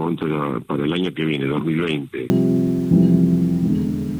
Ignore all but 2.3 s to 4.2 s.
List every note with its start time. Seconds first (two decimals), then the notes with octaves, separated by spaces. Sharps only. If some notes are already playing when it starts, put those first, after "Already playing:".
Already playing: C2 C3 F3
2.91 F1 F2 C3 E3 G3
3.62 E1 E2 D3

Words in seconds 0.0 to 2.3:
momento para el año que viene, 2020,